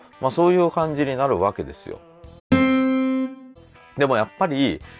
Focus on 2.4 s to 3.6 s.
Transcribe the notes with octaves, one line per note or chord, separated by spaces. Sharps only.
C4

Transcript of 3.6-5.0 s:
でもやっぱり